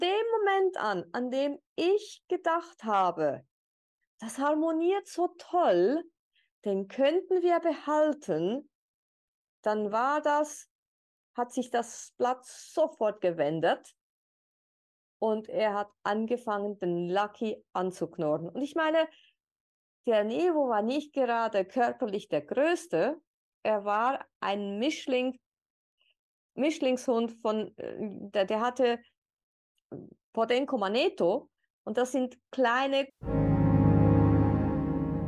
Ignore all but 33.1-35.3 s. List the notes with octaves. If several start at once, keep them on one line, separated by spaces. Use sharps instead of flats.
G#1 D2 D#3 F3 C4 C#4